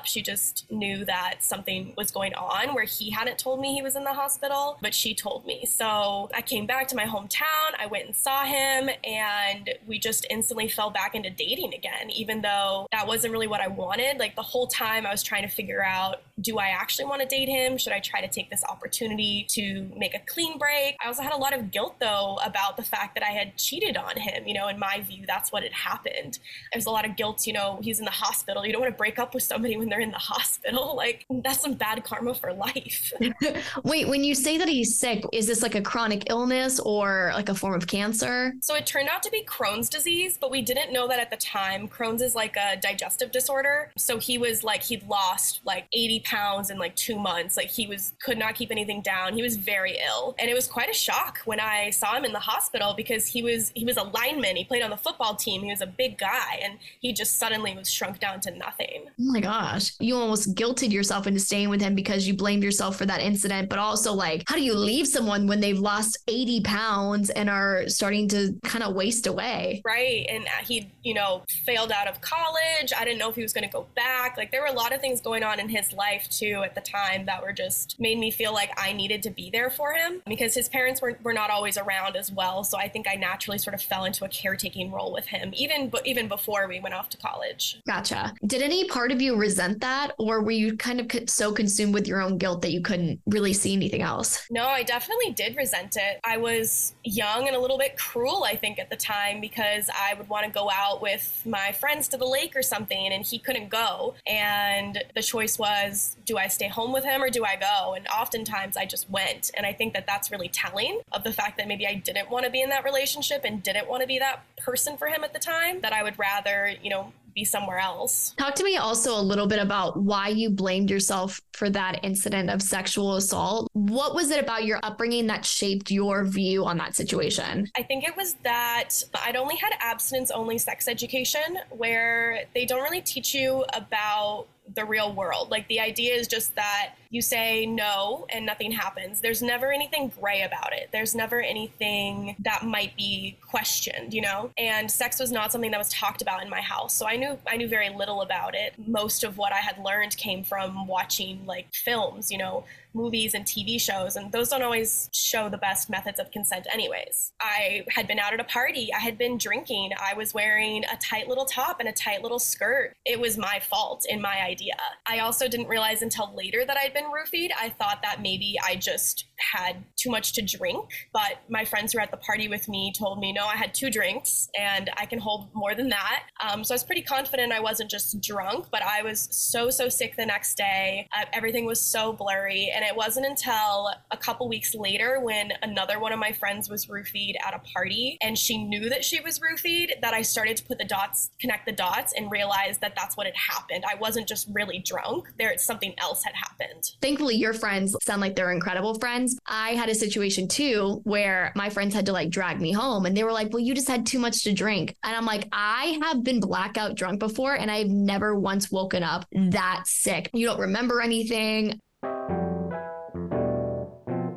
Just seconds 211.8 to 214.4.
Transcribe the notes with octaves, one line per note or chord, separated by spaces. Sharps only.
C4 G4 C#5 D#5 E5
F2 F#3 G3 G5
B4 E5 G#5
F2
E2 B2 G3 A3 D4
B2 F3 C4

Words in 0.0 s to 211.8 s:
She just knew that something was going on where he hadn't told me he was in the hospital, but she told me. So I came back to my hometown. I went and saw him. And we just instantly fell back into dating again, even even though that wasn't really what I wanted. Like the whole time I was trying to figure out do I actually want to date him? Should I try to take this opportunity to make a clean break? I also had a lot of guilt though about the fact that I had cheated on him. You know, in my view, that's what had happened. There's a lot of guilt, you know, he's in the hospital. You don't want to break up with somebody when they're in the hospital. Like that's some bad karma for life. Wait, when you say that he's sick, is this like a chronic illness or like a form of cancer? So it turned out to be Crohn's disease, but we didn't know that at the time. Crohn's is like a digestive disorder. So he was like, he'd lost like 80 pounds in like two months. Like he was, could not keep anything down. He was very ill. And it was quite a shock when I saw him in the hospital because he was, he was a lineman. He played on the football team. He was a big guy and he just suddenly was shrunk down to nothing. Oh my gosh. You almost guilted yourself into staying with him because you blamed yourself for that incident. But also, like, how do you leave someone when they've lost 80 pounds and are starting to kind of waste away? Right. And he, you know, failed out of of college. I didn't know if he was going to go back. Like there were a lot of things going on in his life too at the time that were just made me feel like I needed to be there for him because his parents were, were not always around as well. So I think I naturally sort of fell into a caretaking role with him even even before we went off to college. Gotcha. Did any part of you resent that or were you kind of so consumed with your own guilt that you couldn't really see anything else? No, I definitely did resent it. I was young and a little bit cruel I think at the time because I would want to go out with my friends friends to the lake or something and he couldn't go. And the choice was do I stay home with him or do I go? And oftentimes I just went. And I think that that's really telling of the fact that maybe I didn't want to be in that relationship and didn't want to be that person for him at the time, that I would rather, you know, be somewhere else. Talk to me also a little bit about why you blamed yourself for that incident of sexual assault. What was it about your upbringing that shaped your view on that situation? I think it was that I'd only had abstinence only sex education where they don't really teach you about the real world. Like the idea is just that you say no and nothing happens. There's never anything gray about it. There's never anything that might be questioned, you know? And sex was not something that was talked about in my house. So I knew I knew very little about it. Most of what I had learned came from watching like films, you know, movies and TV shows, and those don't always show the best methods of consent, anyways. I had been out at a party, I had been drinking, I was wearing a tight little top and a tight little skirt. It was my fault in my idea. I also didn't realize until later that I'd been roofied. I thought that maybe I just had too much to drink, but my friends who were at the party with me told me, no, I had two drinks and I can hold more than that. Um, so I was pretty confident I wasn't just drunk, but I was so, so sick the next day. Uh, everything was so blurry. And it wasn't until a couple weeks later when another one of my friends was roofied at a party and she knew that she was roofied that I started to put the dots, connect the dots, and realize that that's what had happened. I wasn't just really drunk, there something else had happened. Thankfully, your friends sound like they're incredible friends. I had a situation too where my friends had to like drag me home and they were like, Well, you just had too much to drink. And I'm like, I have been blackout drunk before and I've never once woken up that sick. You don't remember anything.